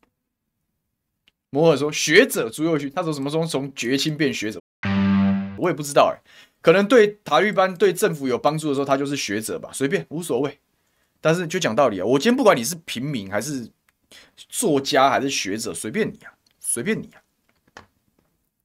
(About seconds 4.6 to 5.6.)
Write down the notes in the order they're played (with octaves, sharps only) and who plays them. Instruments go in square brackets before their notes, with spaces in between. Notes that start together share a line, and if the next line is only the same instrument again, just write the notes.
[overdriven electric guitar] G2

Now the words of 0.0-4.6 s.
摩尔说学者朱佑勋，他说什么时候从绝亲变学者？